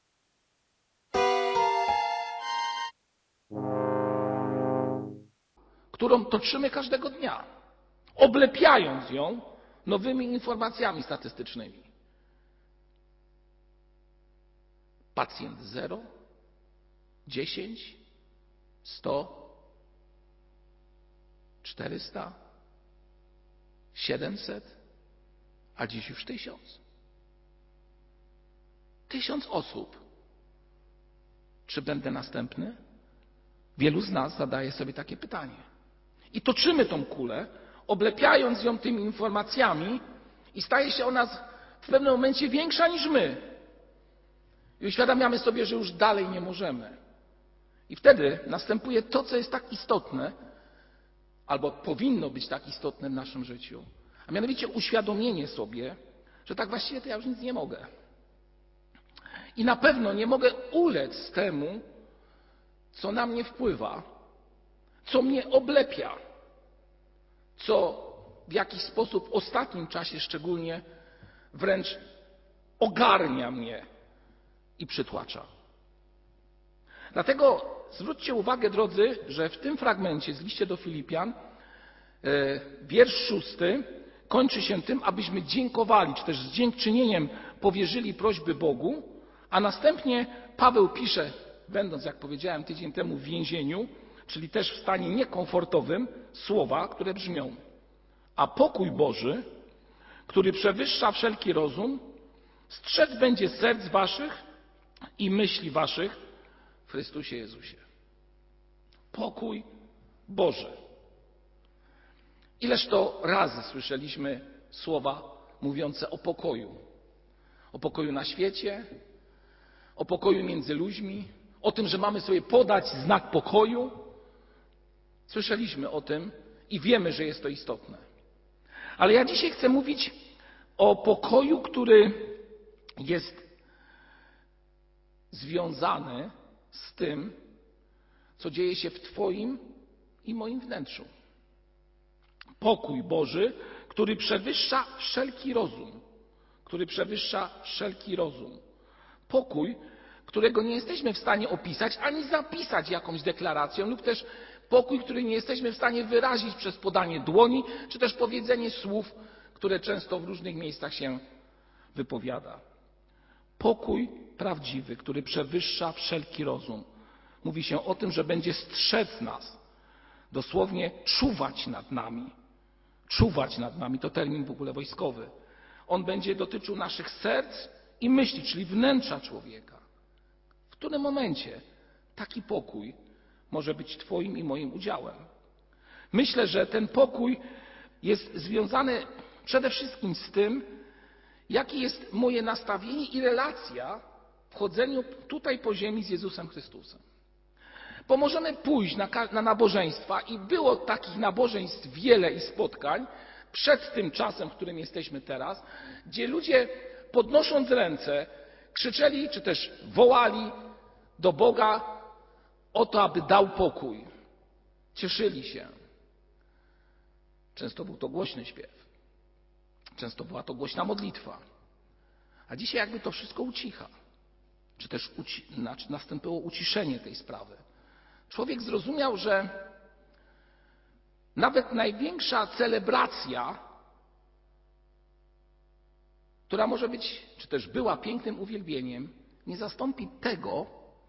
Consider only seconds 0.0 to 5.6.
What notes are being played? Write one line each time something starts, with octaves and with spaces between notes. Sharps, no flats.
B3 G4 B4 F5 F#5
A#4 F5 A5
G#5
A#5 C6 G6
G#2 C3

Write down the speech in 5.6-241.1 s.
którą toczymy każdego dnia, oblepiając ją nowymi informacjami statystycznymi. Pacjent 0, 10, 100, 400, 700, a dziś już tysiąc. Tysiąc osób. Czy będę następny? Wielu z nas zadaje sobie takie pytanie. I toczymy tą kulę, oblepiając ją tymi informacjami, i staje się ona w pewnym momencie większa niż my. I uświadamiamy sobie, że już dalej nie możemy. I wtedy następuje to, co jest tak istotne, albo powinno być tak istotne w naszym życiu, a mianowicie uświadomienie sobie, że tak właściwie to ja już nic nie mogę. I na pewno nie mogę ulec temu, co na mnie wpływa, co mnie oblepia, co w jakiś sposób w ostatnim czasie szczególnie wręcz ogarnia mnie i przytłacza. Dlatego zwróćcie uwagę, drodzy, że w tym fragmencie z liście do Filipian wiersz szósty kończy się tym, abyśmy dziękowali, czy też z dziękczynieniem powierzyli prośby Bogu, a następnie Paweł pisze, będąc, jak powiedziałem tydzień temu, w więzieniu, czyli też w stanie niekomfortowym, słowa, które brzmią: A pokój Boży, który przewyższa wszelki rozum, strzec będzie serc waszych i myśli waszych Chrystusie Jezusie. Pokój Boży. Ileż to razy słyszeliśmy słowa mówiące o pokoju. O pokoju na świecie, o pokoju między ludźmi, o tym, że mamy sobie podać znak pokoju. Słyszeliśmy o tym i wiemy, że jest to istotne. Ale ja dzisiaj chcę mówić o pokoju, który jest związany z tym, co dzieje się w Twoim i moim wnętrzu. Pokój Boży, który przewyższa wszelki rozum, który przewyższa wszelki rozum. Pokój, którego nie jesteśmy w stanie opisać ani zapisać jakąś deklaracją, lub też pokój, który nie jesteśmy w stanie wyrazić przez podanie dłoni, czy też powiedzenie słów, które często w różnych miejscach się wypowiada. Pokój prawdziwy, który przewyższa wszelki rozum. Mówi się o tym, że będzie strzec nas, dosłownie czuwać nad nami. Czuwać nad nami to termin w ogóle wojskowy. On będzie dotyczył naszych serc i myśli, czyli wnętrza człowieka. W którym momencie taki pokój może być Twoim i moim udziałem? Myślę, że ten pokój jest związany przede wszystkim z tym, jakie jest moje nastawienie i relacja w chodzeniu tutaj po ziemi z Jezusem Chrystusem. Bo możemy pójść na, na nabożeństwa i było takich nabożeństw wiele i spotkań przed tym czasem, w którym jesteśmy teraz, gdzie ludzie podnosząc ręce krzyczeli czy też wołali do Boga o to, aby dał pokój. Cieszyli się. Często był to głośny śpiew. Często była to głośna modlitwa. A dzisiaj jakby to wszystko ucicha. Czy też znaczy nastąpiło uciszenie tej sprawy. Człowiek zrozumiał, że nawet największa celebracja, która może być, czy też była pięknym uwielbieniem, nie zastąpi tego,